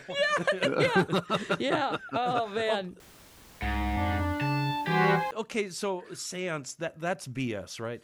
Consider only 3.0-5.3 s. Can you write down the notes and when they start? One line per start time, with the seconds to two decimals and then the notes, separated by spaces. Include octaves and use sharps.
3.62 C2 G#2
3.96 F2 D4
4.41 C#3 A5
4.87 E3 G3 F#4 G4 C5 G#5